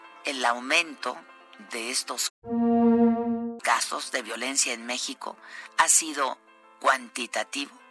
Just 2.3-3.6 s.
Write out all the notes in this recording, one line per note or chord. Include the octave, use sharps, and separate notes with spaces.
A#3